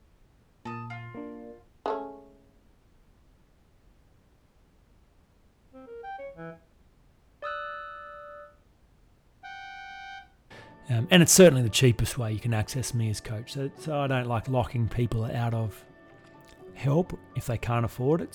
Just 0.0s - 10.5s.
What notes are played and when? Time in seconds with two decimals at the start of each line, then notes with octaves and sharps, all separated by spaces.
0.65 A#2 A5 D#6
0.90 F4
1.14 A#3 D4
1.86 G#3 A3 C#4
5.73 C4
5.87 A#4
6.04 G5
6.19 C#5
6.35 E3
7.42 D5 D#6 E6 F#6
9.44 F#5 G5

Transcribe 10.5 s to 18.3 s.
Um, and it's certainly the cheapest way you can access me as coach. So, so I don't like locking people out of help if they can't afford it.